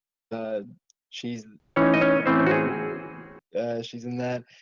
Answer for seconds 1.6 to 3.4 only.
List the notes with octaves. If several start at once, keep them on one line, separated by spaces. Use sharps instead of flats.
E3 A3 C#4 D#4 C#5
D#5
C#4 C#5
A2 E3 A3 C4 C#4 C5
F#4
G#4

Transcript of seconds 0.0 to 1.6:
uh, she's